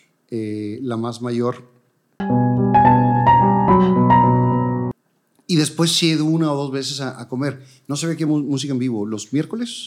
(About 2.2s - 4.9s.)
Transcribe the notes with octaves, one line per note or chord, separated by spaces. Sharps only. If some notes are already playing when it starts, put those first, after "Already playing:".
Already playing: G3 G#5
B2
G3
G#5
B2 A5
B2
A#5
G3
F#3 B5
B2
A#5
B2
B2